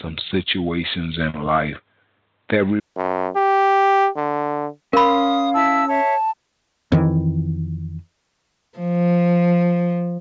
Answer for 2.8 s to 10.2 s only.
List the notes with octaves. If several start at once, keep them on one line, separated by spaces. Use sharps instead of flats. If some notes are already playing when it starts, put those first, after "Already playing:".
F#2
G4
D3
C#4 A#4 F5 B5 C6 D#6
E4 A5 E6
C#5 E5 A5
F2 D#3 E3
F3